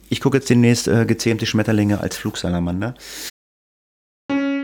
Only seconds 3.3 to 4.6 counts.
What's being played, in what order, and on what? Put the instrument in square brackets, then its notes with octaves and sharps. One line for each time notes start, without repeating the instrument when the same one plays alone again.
[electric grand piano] C#4